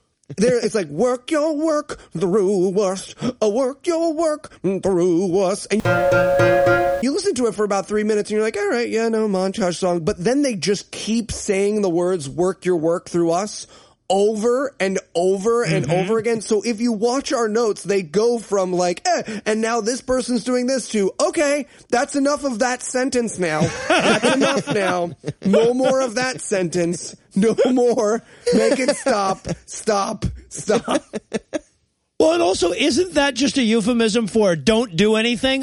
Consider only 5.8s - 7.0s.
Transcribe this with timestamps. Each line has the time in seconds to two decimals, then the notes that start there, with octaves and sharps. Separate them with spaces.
5.85 F3 C#5
5.93 D5
6.00 C#5
6.12 F3
6.39 F3
6.66 F3